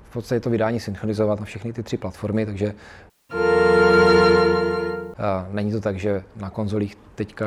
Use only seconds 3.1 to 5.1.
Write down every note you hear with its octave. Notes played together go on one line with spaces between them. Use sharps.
E2 F#3 F4 A4 A#4 F6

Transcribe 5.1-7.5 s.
není to tak, že na konzolích teďka